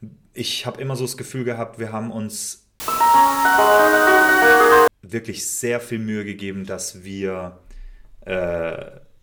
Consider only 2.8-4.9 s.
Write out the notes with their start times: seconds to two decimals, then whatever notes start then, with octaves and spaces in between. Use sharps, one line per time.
2.88 E6
3.00 A#5
3.14 C#4
3.45 F#5
3.58 G#3
3.79 D#4
3.93 F#5
4.07 F#4
4.29 F#5
4.42 A#3
4.60 G#4
4.72 C5